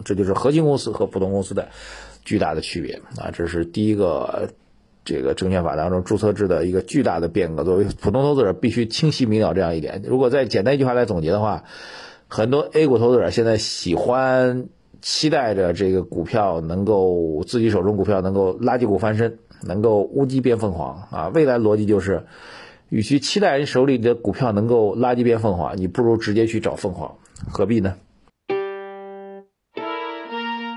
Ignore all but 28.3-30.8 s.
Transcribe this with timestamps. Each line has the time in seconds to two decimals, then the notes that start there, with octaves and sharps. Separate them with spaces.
28.50 G3 G4
29.77 E4 A4 A#4 D5
30.30 A#3 A#4 A#5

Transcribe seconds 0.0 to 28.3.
这就是核心公司和普通公司的巨大的区别啊！这是第一个这个证券法当中注册制的一个巨大的变革。作为普通投资者，必须清晰明了这样一点。如果再简单一句话来总结的话，很多 A 股投资者现在喜欢。期待着这个股票能够自己手中股票能够垃圾股翻身，能够乌鸡变凤凰啊！未来逻辑就是，与其期待人手里的股票能够垃圾变凤凰，你不如直接去找凤凰，何必呢？